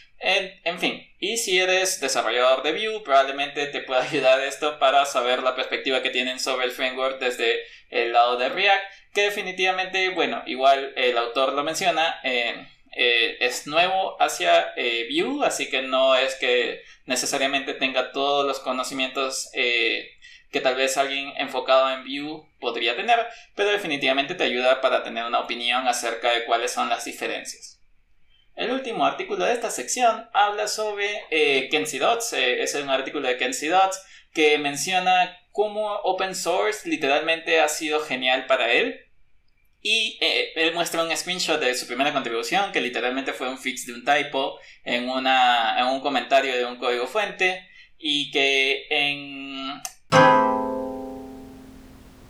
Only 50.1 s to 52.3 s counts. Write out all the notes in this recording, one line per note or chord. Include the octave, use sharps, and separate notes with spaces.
A3 C4 G4 G#4 B4 C5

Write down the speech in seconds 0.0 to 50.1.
En, en, fin, y si eres desarrollador de Vue, probablemente te pueda ayudar esto para saber la perspectiva que tienen sobre el framework desde el lado de React, que definitivamente, bueno, igual el autor lo menciona, eh, es nuevo hacia Vue, así que no es que necesariamente tenga todos los conocimientos que tal vez alguien enfocado en Vue podría tener, pero definitivamente te ayuda para tener una opinión acerca de cuáles son las diferencias. El último artículo de esta sección habla sobre eh, Kenzie Dots, eh, es un artículo de Kenzie Dots que menciona cómo open source literalmente ha sido genial para él. Y eh, él muestra un screenshot de su primera contribución, que literalmente fue un fix de un typo en, una, en un comentario de un código fuente, y que en,